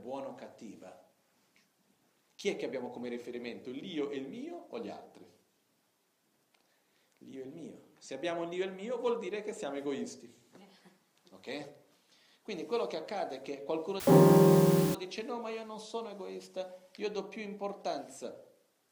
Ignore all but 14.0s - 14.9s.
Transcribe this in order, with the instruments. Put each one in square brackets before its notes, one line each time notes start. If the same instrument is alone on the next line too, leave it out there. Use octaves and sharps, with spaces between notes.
[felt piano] D#3 F3 G3 C#4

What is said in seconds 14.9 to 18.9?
dice no, ma io non sono egoista, io do più importanza